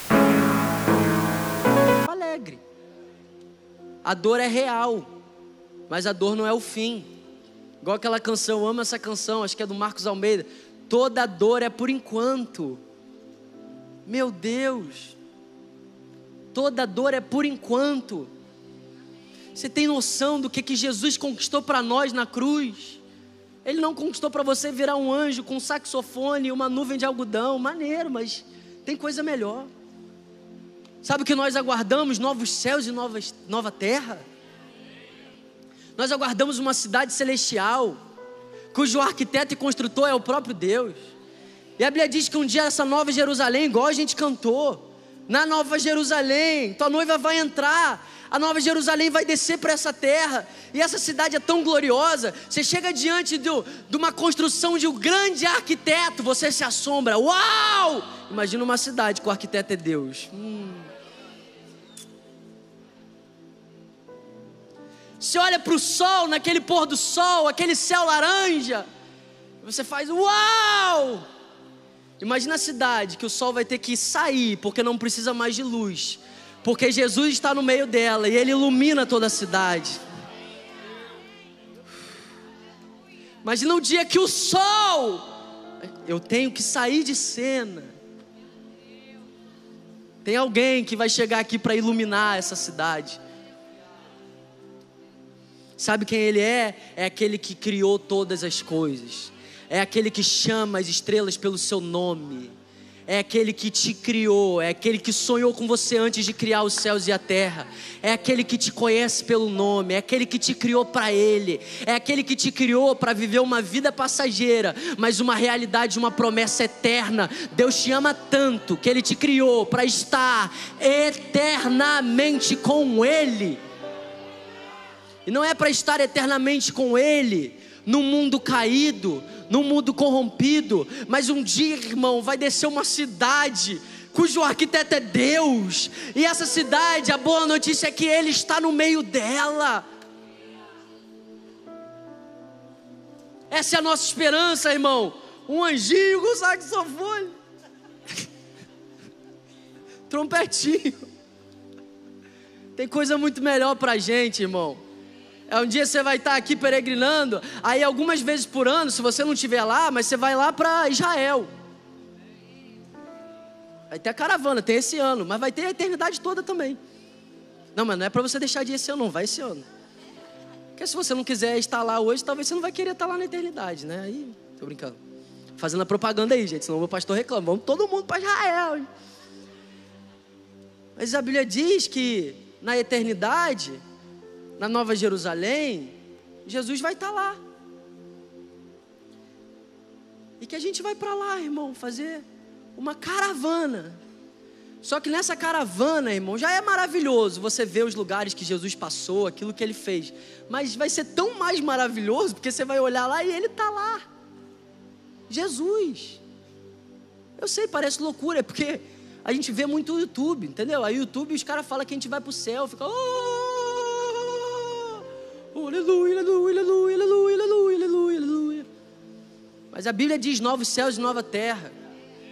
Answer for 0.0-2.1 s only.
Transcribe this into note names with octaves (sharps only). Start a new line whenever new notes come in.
A1 A2 E3 G#3 C#4
G#2 E3 A3 D#4
B2 A3 C#4 B4
C#5
B4